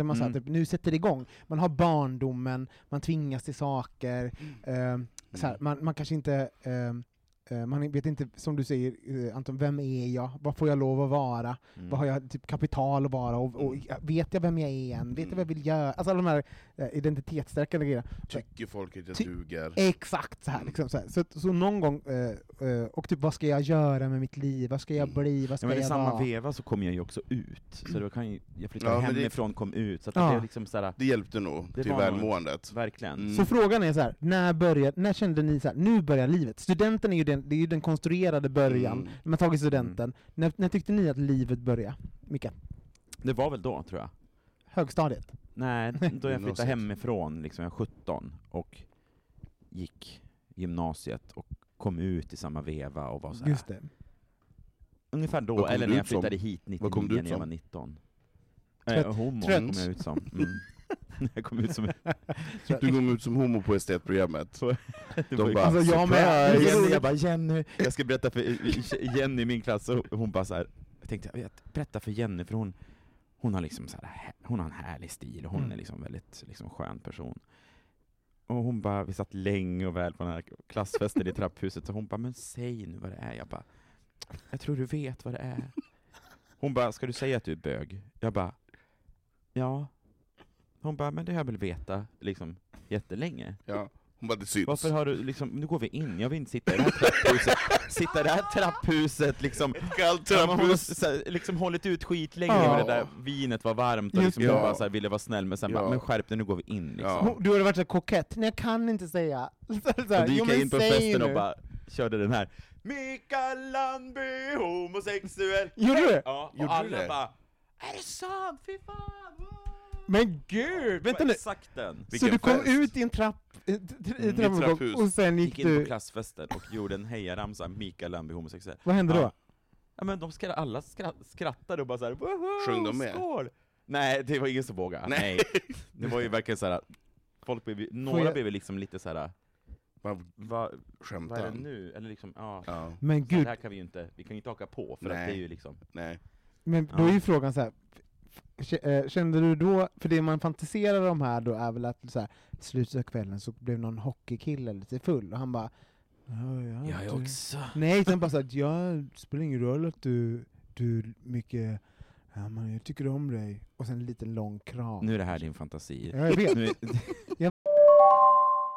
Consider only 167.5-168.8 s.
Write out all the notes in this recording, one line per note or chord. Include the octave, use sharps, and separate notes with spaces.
D5
D5
C#6
G5
C6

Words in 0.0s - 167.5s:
man så här, Mm. typ, nu sätter det igång. Man har barndomen, man tvingas till saker, ehm, så här, man, man kanske inte eh, man vet inte, som du säger eh, Anton, vem är jag? Vad får jag lov att vara? Mm. Vad har jag typ kapital att vara? Och, och, vet jag vem jag är än? Vet jag vad jag vill göra? Alltså alla de här eh, identitetsstärkande grejerna. Tycker folk att jag Ty- duger? Exakt så här, liksom, så, här. så, så någon gång, eh, eh, och typ vad ska jag göra med mitt liv? Vad ska jag Mm. bli? Vad ska Ja, men i jag samma vara? veva så kom jag ju också ut, så då kan ju, jag flyttade Ja, det- hemifrån, kom ut, så att Ja. det liksom såhär, Det hjälpte nog Det till välmåendet. verkligen. Mm. Så frågan är så här, när, började, när kände ni så här, nu börjar livet? Studenten är ju den, det är ju den konstruerade början, Mm. när man tagit studenten. När, när tyckte ni att livet började? Micke? Det var väl då, tror jag. Högstadiet? Nej, då jag flyttade hemifrån, liksom, jag var 17, och gick gymnasiet och kom ut i samma veva och var så här. Just det. Ungefär då, eller när jag ut som? flyttade hit 99 Vad kom du ut när jag var 19. Trött. Eh, homo Trött. kom jag ut som. Mm. jag kom ut som... Du kom ut som homo på estetprogrammet. De bara, Alltså, jag med. Jenny, jag bara Jenny, jag ska berätta för Jenny i min klass, och hon bara så här. jag tänkte, jag vet, berätta för Jenny, för hon, hon har liksom så här, hon har en härlig stil och hon Mm. är liksom väldigt liksom skön person. Och hon bara, vi satt länge och väl på den här klassfesten i trapphuset, så hon bara, men säg nu vad det är. Jag bara, jag tror du vet vad det är. Hon bara, ska du säga att du är bög? Jag bara, ja. Hon bara, men det har jag väl vetat liksom jättelänge. Ja. Hon bara, det syns. Varför har du liksom, nu går vi in, jag vill inte sitta i det här trapphuset, sitta i det här trapphuset liksom. Kallt Ja, men hon har trapphus. här, liksom hållit ut skitlänge Ja. och det där vinet var varmt och liksom det. hon Ja. bara så här, ville vara snäll men sen Ja. bara, men skärp dig nu går vi in liksom. Ja. Hon- Du hade varit så kokett, nej jag kan inte säga. Så, så här, Och då gick jo, in på festen nu. och bara körde den här Mikael Landby, homosexuell Gjorde du det? Ja, och Gjorde du alla det? bara Är det sant? Fy fan! wow." Men gud! Vänta nu, Exakt den! så Vilken du kom fest. ut i en trapp, i i Mm, trappuppgång trapphus. och sen gick, Gick in på du, klassfesten och gjorde en hejaramsa, Mikael Landby homosexuell vad hände Ja. då? Ja men de skrattade, alla skra- skrattade och bara såhär woho, Sjöng de med? skål! Nej, det var ingen som vågade. Nej. Nej. Det var ju verkligen såhär, folk blev, ju- några jag- blev liksom lite såhär, Vad vad, vad skämtar är det nu? Eller liksom, ja. Ja, Men gud, det här kan vi ju inte, vi kan ju inte haka på för att Nej. det är ju liksom nej. Men då är ju frågan så här. eh, Kände du då, för det man fantiserar om här då är väl att så här, slutet av kvällen så blev någon hockeykille lite full och han bara "Ja, jag inte- också Nej, utan bara såhär, ja, det spelar ingen roll att du, du mycket, ja men jag tycker om dig, och sen en liten lång kram. Nu är det här din fantasi. Ja, jag vet, Nu, jag